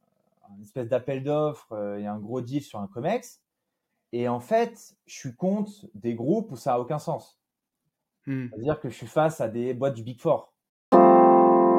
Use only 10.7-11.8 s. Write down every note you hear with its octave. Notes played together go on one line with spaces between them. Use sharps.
F3 G3 A3 C4